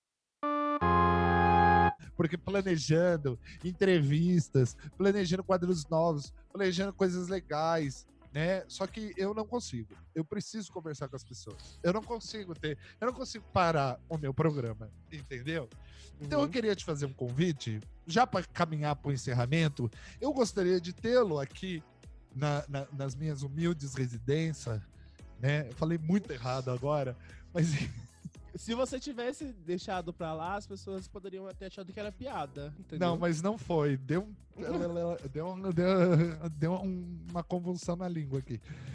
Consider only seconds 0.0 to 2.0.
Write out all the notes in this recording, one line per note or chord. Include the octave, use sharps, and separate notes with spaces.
D4
F2 G#4 C6
G5 G#5